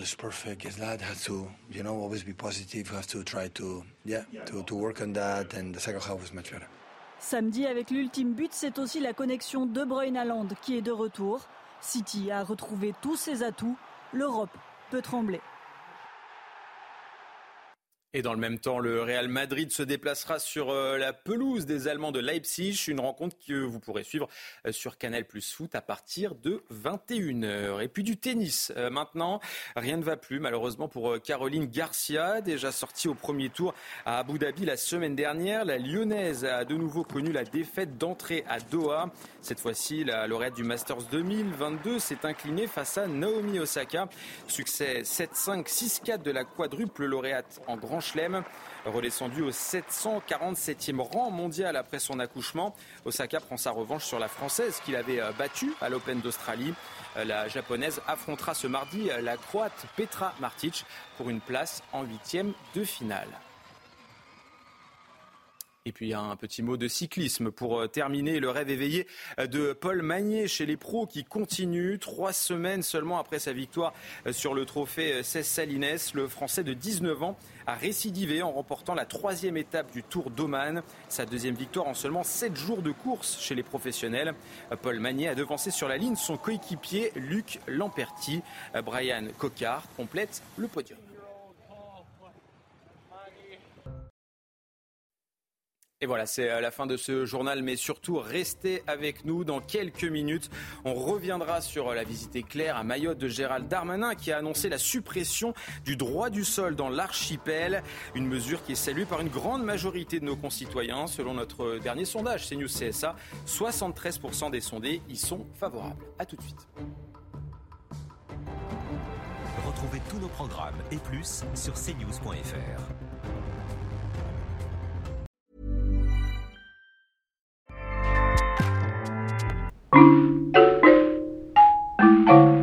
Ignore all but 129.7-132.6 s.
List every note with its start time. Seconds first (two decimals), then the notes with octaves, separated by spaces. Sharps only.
129.93 D3 C#4 D4 E4
130.54 F4 F#4 A4 C#5 F#5
130.83 D#4 F4 C5 D5
131.56 G#5
131.99 G#3 A3 E4
132.27 D3 E4 C#5 F5 F#5 A5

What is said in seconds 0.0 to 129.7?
It's perfect. His lad has to, you know, always be positive. Has to try to, yeah, to, to work on that. And the second half was much better. Samedi, avec l'ultime but, c'est aussi la connexion De Bruyne-Haaland qui est de retour. City a retrouvé tous ses atouts. L'Europe peut trembler. Et dans le même temps, le Real Madrid se déplacera sur euh, la pelouse des Allemands de Leipzig, une rencontre que vous pourrez suivre euh, sur Canal Plus Foot à partir de 21h. Et puis du tennis euh, maintenant, rien ne va plus malheureusement pour Caroline Garcia, déjà sortie au premier tour à Abu Dhabi la semaine dernière. La lyonnaise a de nouveau connu la défaite d'entrée à Doha. Cette fois-ci, la lauréate du Masters 2022 s'est inclinée face à Naomi Osaka. Succès 7-5, 6-4 de la quadruple lauréate en grand chelem. Redescendu au 747e rang mondial après son accouchement, Osaka prend sa revanche sur la Française qu'il avait euh, battue à l'Open d'Australie. Euh, la Japonaise affrontera ce mardi euh, la Croate Petra Martic pour une place en huitième de finale. Et puis un petit mot de cyclisme pour euh, terminer le rêve éveillé euh, de Paul Magnier chez les pros qui continue. Trois semaines seulement après sa victoire euh, sur le trophée 16 Salines, le Français de 19 ans a récidivé en remportant la troisième étape du Tour d'Oman. Sa deuxième victoire en seulement sept jours de course chez les professionnels. Paul Magnier a devancé sur la ligne son coéquipier Luc Lamperti. Brian Cocard complète le podium. Et voilà, c'est la fin de ce journal, mais surtout restez avec nous dans quelques minutes. On reviendra sur la visite éclair à Mayotte de Gérald Darmanin qui a annoncé la suppression du droit du sol dans l'archipel, une mesure qui est saluée par une grande majorité de nos concitoyens. Selon notre dernier sondage CNews CSA, 73% des sondés y sont favorables. A tout de suite. Retrouvez tous nos programmes et plus sur cnews.fr.